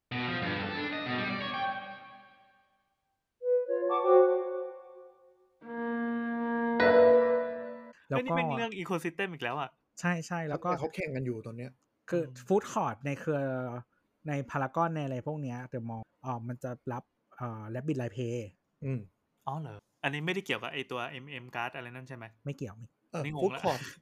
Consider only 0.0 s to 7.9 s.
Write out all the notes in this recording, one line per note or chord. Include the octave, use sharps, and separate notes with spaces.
B2
F3
G2
A4
D4
D#5
B2
G3
D5
C#5
G5
B4
F4 C#5
F#5 A5 C#6 D6
F#4 C5 G5
A#3
B4 D5 E5 A#6